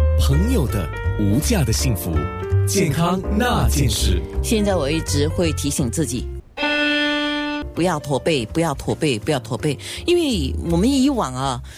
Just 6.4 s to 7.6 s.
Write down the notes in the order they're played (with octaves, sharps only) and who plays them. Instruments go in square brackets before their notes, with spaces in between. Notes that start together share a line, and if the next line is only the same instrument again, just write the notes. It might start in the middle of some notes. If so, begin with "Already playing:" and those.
[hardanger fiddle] D4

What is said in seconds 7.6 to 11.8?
不要驼背，不要驼背，不要驼背，因为我们以往啊，